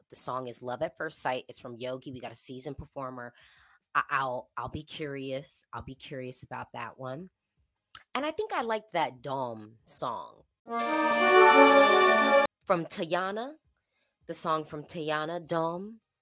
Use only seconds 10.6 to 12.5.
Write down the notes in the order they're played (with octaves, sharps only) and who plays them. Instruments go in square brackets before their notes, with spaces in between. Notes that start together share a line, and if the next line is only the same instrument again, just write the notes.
[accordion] A#3
[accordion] D#4 [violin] D5
[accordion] A#3
F#4
A4
C#4
G#3
F#4
A3
C#4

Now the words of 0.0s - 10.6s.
The song is Love at First Sight. It's from Yogi. We got a seasoned performer. I, will I'll be curious. I'll be curious about that one. And I think I like that Dom song